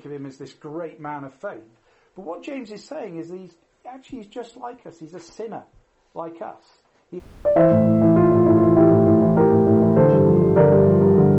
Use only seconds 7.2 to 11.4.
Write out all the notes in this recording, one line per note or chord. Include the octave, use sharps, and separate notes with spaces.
D5
E3 C5 E5
A2
A2
E3
E3 F4
A2
F4
A2 E4
F4
E3
E3 E4 G4
A2
A2
E3
E3 G4 A#4
A2
A2
E3
D3 A4 C5
G2
F3
G2
D3 A#4 D5
G2
F3
G2
D3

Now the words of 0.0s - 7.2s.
of him as this great man of faith. But what James is saying is he's actually he's just like us. He's a sinner like us. He